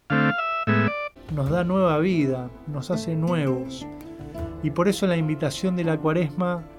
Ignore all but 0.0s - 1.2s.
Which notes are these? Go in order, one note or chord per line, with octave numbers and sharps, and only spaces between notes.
D3 A3 C4 F5
E5
A2 G#3 B3 E5
D5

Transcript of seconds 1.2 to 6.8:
nos da nueva vida, nos hace nuevos. Y por eso la invitación de la cuaresma